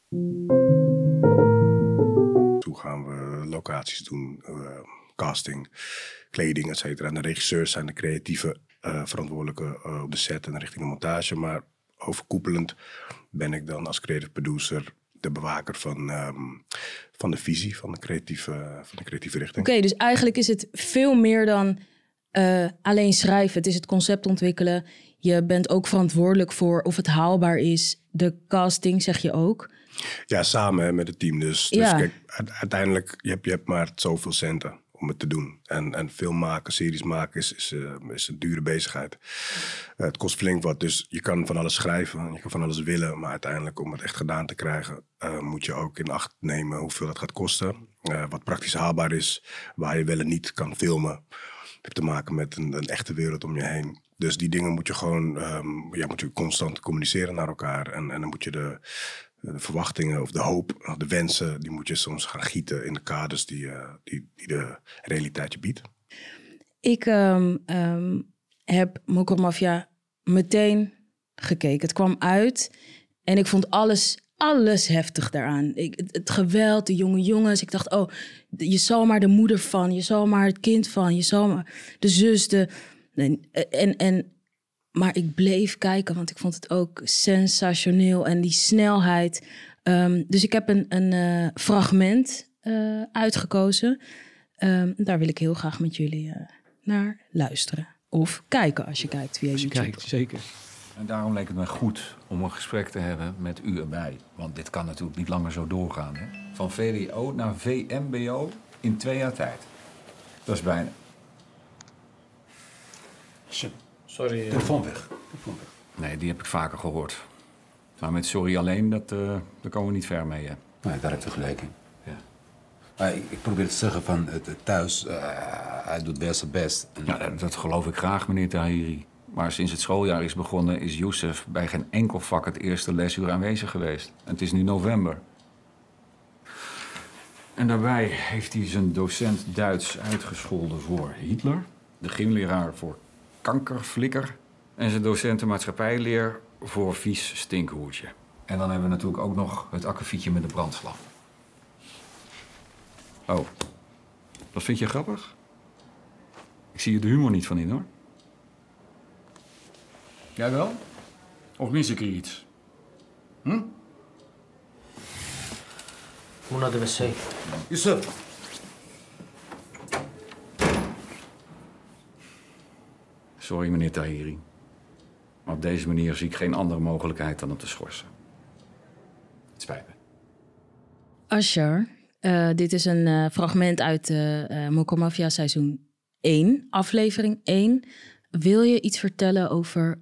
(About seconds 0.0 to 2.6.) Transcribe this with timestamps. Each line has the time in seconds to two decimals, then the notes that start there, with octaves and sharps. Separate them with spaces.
0.12 F3
0.31 F3
0.49 C3 C5
0.68 D#3
0.87 C3
1.05 D#3
1.23 A2 A#4
1.31 B4
1.38 A2 A#4
1.61 E3
1.79 A2
1.99 B2 A4
2.16 B2 G4
2.35 B2 F#4